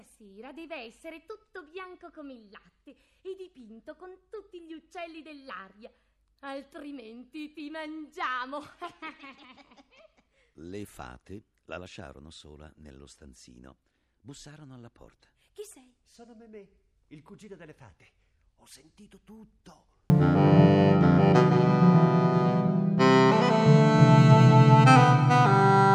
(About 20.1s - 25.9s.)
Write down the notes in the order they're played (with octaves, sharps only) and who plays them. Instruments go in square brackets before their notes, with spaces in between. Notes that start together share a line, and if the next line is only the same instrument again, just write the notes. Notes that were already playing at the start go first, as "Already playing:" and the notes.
Already playing: [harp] D3 F3
[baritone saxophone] F2
[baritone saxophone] G2 [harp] G3
[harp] F3
E3
D3 F3
[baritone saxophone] F2
G2
B2
B2
[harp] G3
F3
E3 G3
[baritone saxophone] C3
A3
B3
A3
[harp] D3 F3
C3 E3
B2 D3
[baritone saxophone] C4
B3
B3
G3